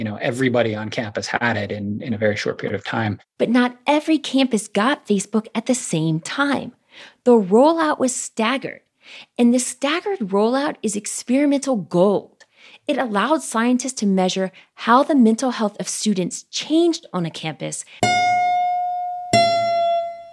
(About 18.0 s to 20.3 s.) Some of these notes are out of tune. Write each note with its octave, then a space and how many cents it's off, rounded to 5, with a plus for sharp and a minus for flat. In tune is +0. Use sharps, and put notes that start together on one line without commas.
F5 +45
F5 -40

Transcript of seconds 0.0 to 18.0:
You know, everybody on campus had it in, in a very short period of time. But not every campus got Facebook at the same time. The rollout was staggered. And the staggered rollout is experimental gold. It allowed scientists to measure how the mental health of students changed on a campus